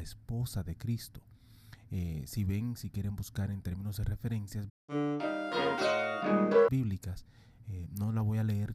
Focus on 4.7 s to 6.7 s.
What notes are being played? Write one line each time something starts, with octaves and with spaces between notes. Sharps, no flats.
D3
G3 D#4 F5
F2 C#3 A#3 A#4 C6
A2 F#4 D#5
D#2 A#2 G3 G#3 G#4
E4 G4 A#4 B4 C#5